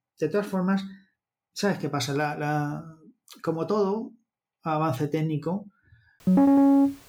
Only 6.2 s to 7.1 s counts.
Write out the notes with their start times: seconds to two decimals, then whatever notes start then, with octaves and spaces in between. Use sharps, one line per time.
6.27 F#3
6.37 C#4
6.47 C#4
6.57 C#4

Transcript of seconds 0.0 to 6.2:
de todas formas, ¿sabes qué pasa? La, como todo avance técnico,